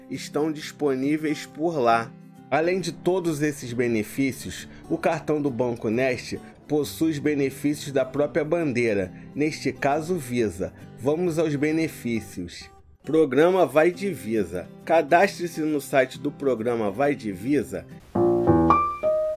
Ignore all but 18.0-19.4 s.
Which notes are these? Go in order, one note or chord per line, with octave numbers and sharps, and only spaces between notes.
A#1
E2
D6
D#5